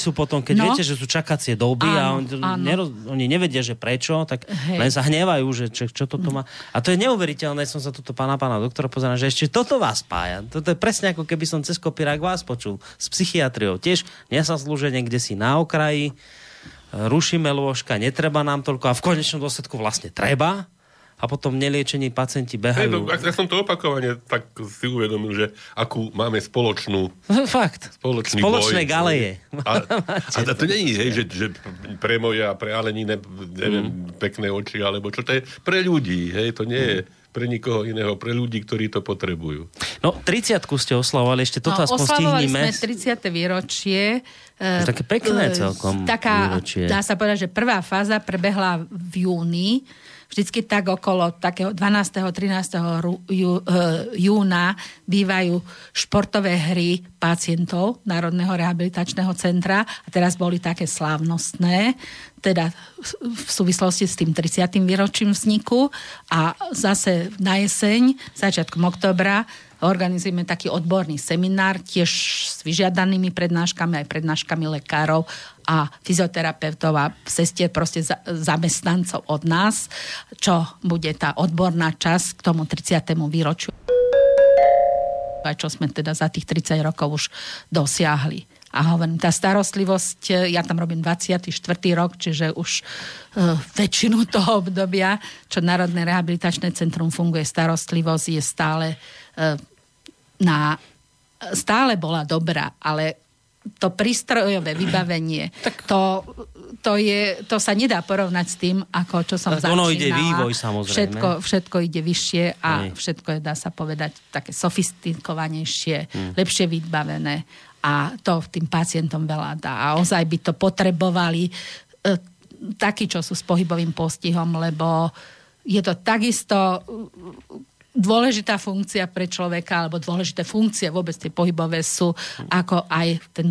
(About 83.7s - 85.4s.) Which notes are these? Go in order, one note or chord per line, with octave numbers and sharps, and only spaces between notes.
B4
C#5
C#5
F5
D5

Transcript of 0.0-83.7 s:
skoro. sú potom, keď No. viete, že sú čakacie doby a Áno, on, áno. neroz, oni nevedia, že prečo, tak Hej. len sa hnevajú, že čo, čo toto má. A to je neuveriteľné, som sa toto pána pána doktora pozeral, že ešte toto vás spája. Toto je presne ako keby som cez kopírák vás počul s psychiatriou. Tiež nesaslúženie, kde si na okraji, rušíme lôžka, netreba nám toľko a v konečnom dôsledku vlastne treba a potom neliečení pacienti behajú. no, ak, ja som to opakovane tak si uvedomil, že akú máme spoločnú Fakt. spoločný Spoločné boj. galeje. A, a to nie je, že, že pre moje a pre Alenine neviem, Mm. pekné oči, alebo čo to je pre ľudí, hej, to nie je pre nikoho iného, pre ľudí, ktorí to potrebujú. No, 30 ste oslavovali, ešte toto no, aspoň oslavovali stihníme. sme 30. výročie. To je také pekné E, celkom Taká, výročie. dá sa povedať, že prvá fáza prebehla v júni. Vždycky tak okolo takého 12. 13. Ru, jú, e, júna bývajú športové hry pacientov Národného rehabilitačného centra a teraz boli také slávnostné, teda v súvislosti s tým 30. výročím vzniku a zase na jeseň, začiatkom oktobra organizujeme taký odborný seminár, tiež s vyžiadanými prednáškami, aj prednáškami lekárov a fyzioterapeutov a sestier proste za, zamestnancov od nás, čo bude tá odborná časť k tomu 30. výročiu